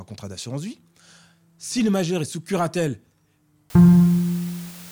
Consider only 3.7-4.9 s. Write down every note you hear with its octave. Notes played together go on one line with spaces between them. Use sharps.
F3